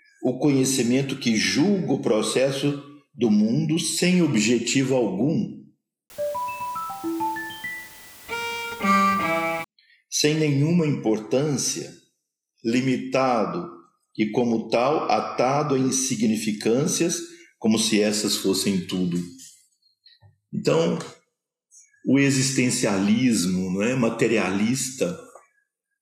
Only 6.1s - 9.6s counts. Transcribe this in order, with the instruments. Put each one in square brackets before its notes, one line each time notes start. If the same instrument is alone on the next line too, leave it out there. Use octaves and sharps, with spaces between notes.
[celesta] D5
B5
E7
B5
E6
G5
E4
A5
A6
G7
B6
[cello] A#4
G3 G4
E3 E4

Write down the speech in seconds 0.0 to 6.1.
o conhecimento que julga o processo do mundo sem objetivo algum,